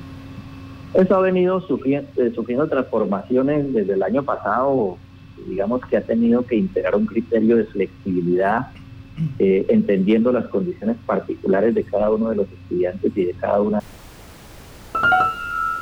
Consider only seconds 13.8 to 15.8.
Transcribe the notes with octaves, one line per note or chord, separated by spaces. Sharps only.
E6
F6
F#5
E6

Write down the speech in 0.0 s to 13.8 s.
Eso ha venido sufriendo, eh, sufriendo transformaciones desde el año pasado, digamos que ha tenido que integrar un criterio de flexibilidad, eh, entendiendo las condiciones particulares de cada uno de los estudiantes y de cada una